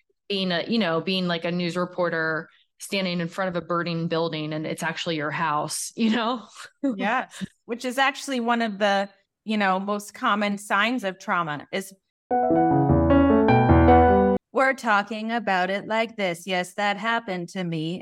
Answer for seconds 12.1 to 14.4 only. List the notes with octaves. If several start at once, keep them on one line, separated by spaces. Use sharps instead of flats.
B3 F#5
E5
E3
F#5
C#3
E2
C#4
A3
B2 G5
E2
B3 F#5
G3